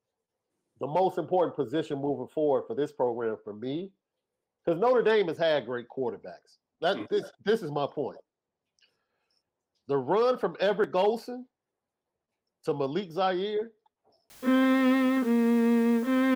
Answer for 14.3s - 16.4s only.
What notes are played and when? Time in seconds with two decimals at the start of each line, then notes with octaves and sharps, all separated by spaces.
14.44 C4
15.25 A#3
16.05 C4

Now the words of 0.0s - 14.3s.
the most important position moving forward for this program, for me, because Notre Dame has had great quarterbacks. That mm-hmm. this this is my point. The run from Everett Golson to Malik Zaire